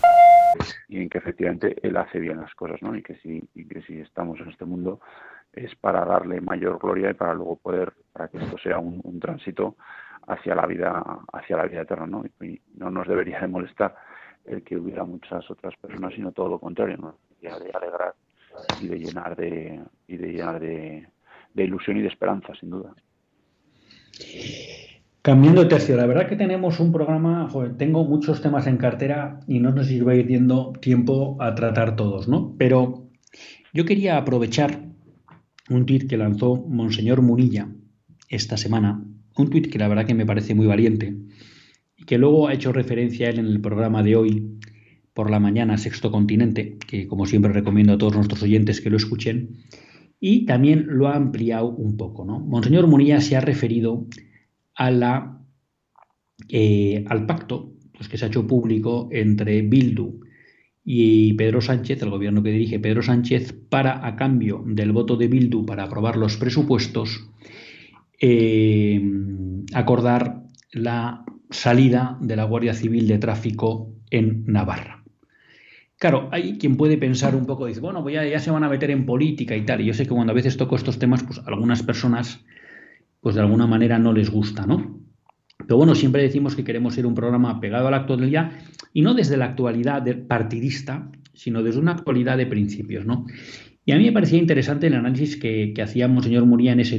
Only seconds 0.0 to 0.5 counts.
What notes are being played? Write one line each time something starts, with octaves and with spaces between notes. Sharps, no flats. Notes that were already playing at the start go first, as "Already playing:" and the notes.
F5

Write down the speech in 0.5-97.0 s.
y en que efectivamente Él hace bien las cosas, ¿no? Y que si y que si estamos en este mundo es para darle mayor gloria y para luego poder, para que esto sea un, tránsito hacia la vida, hacia la vida eterna, ¿no? Y, no nos debería de molestar el que hubiera muchas otras personas, sino todo lo contrario, ¿no? de alegrar y de llenar de, y de llenar de, ilusión y de esperanza, sin duda. Cambiando de tercio, la verdad que tenemos un programa, joder, tengo muchos temas en cartera y no nos iba a ir dando tiempo a tratar todos, ¿no? Pero yo quería aprovechar un tuit que lanzó Monseñor Munilla esta semana, un tuit que la verdad que me parece muy valiente y que luego ha hecho referencia a él en el programa de hoy por la mañana Sexto Continente, que como siempre recomiendo a todos nuestros oyentes que lo escuchen, y también lo ha ampliado un poco. ¿no? Monseñor Munilla se ha referido a la, eh, al pacto pues, que se ha hecho público entre Bildu y Pedro Sánchez, el gobierno que dirige Pedro Sánchez, para, a cambio del voto de Bildu para aprobar los presupuestos, eh, acordar la salida de la Guardia Civil de Tráfico en Navarra. Claro, hay quien puede pensar un poco, dice, bueno, pues ya, ya, se van a meter en política y tal. Y yo sé que cuando a veces toco estos temas, pues algunas personas, pues de alguna manera no les gusta, ¿no? Pero bueno, siempre decimos que queremos ser un programa pegado a la actualidad y no desde la actualidad partidista, sino desde una actualidad de principios, ¿no? Y a mí me parecía interesante el análisis que, que hacía Monseñor Muría en ese